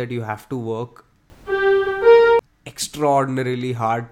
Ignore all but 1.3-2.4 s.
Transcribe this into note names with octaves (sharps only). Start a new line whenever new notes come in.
G4
A#4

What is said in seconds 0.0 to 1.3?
that you have to work